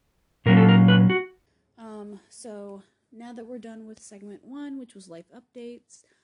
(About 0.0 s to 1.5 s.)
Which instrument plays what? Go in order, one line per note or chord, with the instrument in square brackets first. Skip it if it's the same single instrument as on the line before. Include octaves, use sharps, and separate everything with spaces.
[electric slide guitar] A#2 F#3 A#3 C#4 A#4
A4
A#4
B4
F#4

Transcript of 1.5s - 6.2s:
Um, so, now that we're done with segment one, which was life updates,